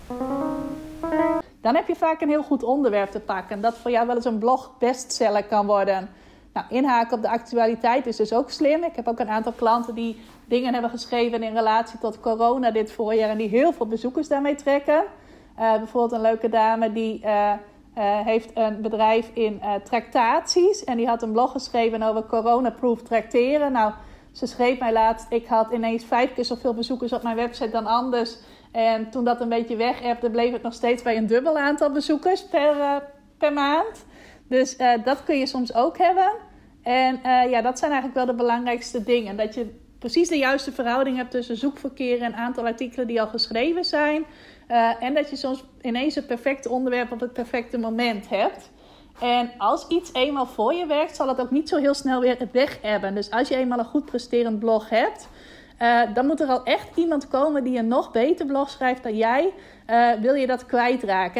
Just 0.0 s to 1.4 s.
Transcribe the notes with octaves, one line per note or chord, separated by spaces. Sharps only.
B3
C4
C#4
D#4
E4
D#4
E4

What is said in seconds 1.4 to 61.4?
dan heb je vaak een heel goed onderwerp te pakken. Dat voor jou wel eens een blog bestseller kan worden. Nou, inhaken op de actualiteit is dus ook slim. Ik heb ook een aantal klanten die dingen hebben geschreven in relatie tot corona dit voorjaar en die heel veel bezoekers daarmee trekken. Uh, bijvoorbeeld een leuke dame die uh, uh, heeft een bedrijf in tractaties en die had een blog geschreven over corona-proof tracteren. Nou, ze schreef mij laatst, ik had ineens vijf keer zoveel bezoekers op mijn website dan anders. En toen dat een beetje weg bleef het nog steeds bij een dubbel aantal bezoekers per, per maand. Dus dat kun je soms ook hebben. En ja, dat zijn eigenlijk wel de belangrijkste dingen. Dat je precies de juiste verhouding hebt tussen zoekverkeer en aantal artikelen die al geschreven zijn. Uh, en dat je soms ineens het perfecte onderwerp op het perfecte moment hebt. En als iets eenmaal voor je werkt, zal het ook niet zo heel snel weer weg hebben. Dus als je eenmaal een goed presterend blog hebt, uh, dan moet er al echt iemand komen die een nog beter blog schrijft dan jij. Uh, wil je dat kwijtraken?